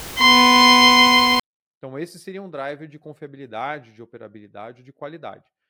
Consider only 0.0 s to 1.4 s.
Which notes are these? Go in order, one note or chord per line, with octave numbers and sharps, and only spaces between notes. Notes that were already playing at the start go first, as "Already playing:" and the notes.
B3 C6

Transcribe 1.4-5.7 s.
Então, esse seria um driver de confiabilidade, de operabilidade, de qualidade.